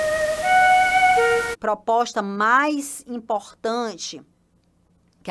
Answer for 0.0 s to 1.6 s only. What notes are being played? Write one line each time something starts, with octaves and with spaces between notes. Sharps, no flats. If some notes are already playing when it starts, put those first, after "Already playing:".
Already playing: D#5
F#5
A#4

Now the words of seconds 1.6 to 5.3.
proposta mais importante que